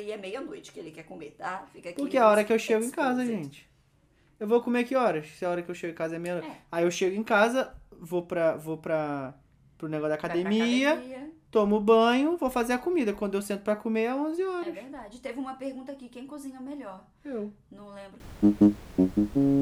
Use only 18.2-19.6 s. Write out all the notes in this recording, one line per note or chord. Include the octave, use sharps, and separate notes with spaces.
G#2
G#2
F#2
G#2
C#3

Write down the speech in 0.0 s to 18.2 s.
e é meia-noite que ele quer comer, tá? Fica aqui. Porque é a hora que eu chego em casa, gente. Eu vou comer que horas? Se a hora que eu chego em casa é meia É. Aí eu chego em casa, vou pra. vou pra. pro negócio da academia, academia. tomo banho, vou fazer a comida. Quando eu sento pra comer é 11 É horas. verdade. Teve uma pergunta aqui, quem cozinha melhor? Eu. Não lembro